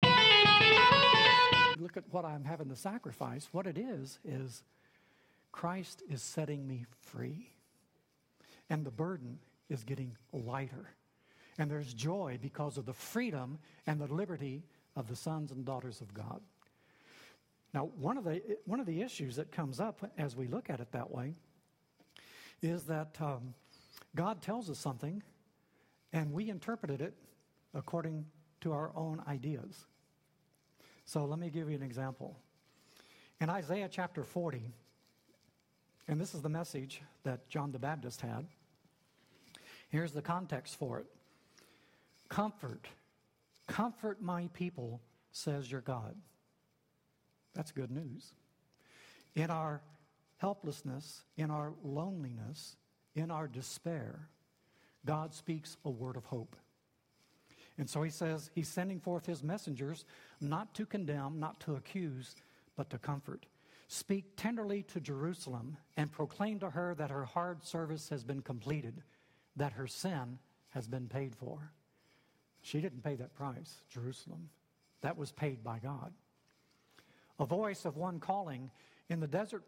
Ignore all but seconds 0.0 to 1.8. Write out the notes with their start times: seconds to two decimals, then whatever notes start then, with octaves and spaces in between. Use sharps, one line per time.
0.04 B4
0.17 A4
0.31 G#4
0.46 G#4
0.61 A4
0.72 A4
0.77 B4
0.92 C#5
1.03 B4
1.14 A4
1.25 B4
1.53 B4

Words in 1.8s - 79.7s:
look at what I'm having to sacrifice. What it is, is Christ is setting me free. And the burden is getting lighter. And there's joy because of the freedom and the liberty of the sons and daughters of God. Now, one of the, one of the issues that comes up as we look at it that way is that um, God tells us something and we interpreted it according to our own ideas. So let me give you an example. In Isaiah chapter 40, and this is the message that John the Baptist had, here's the context for it Comfort, comfort my people, says your God. That's good news. In our helplessness, in our loneliness, in our despair, God speaks a word of hope. And so he says he's sending forth his messengers not to condemn, not to accuse, but to comfort. Speak tenderly to Jerusalem and proclaim to her that her hard service has been completed, that her sin has been paid for. She didn't pay that price, Jerusalem. That was paid by God a voice of one calling, In the desert,